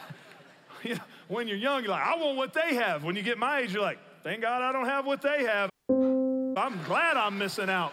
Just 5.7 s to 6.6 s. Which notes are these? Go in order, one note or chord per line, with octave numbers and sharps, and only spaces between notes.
C4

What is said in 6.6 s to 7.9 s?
I'm glad I'm missing out.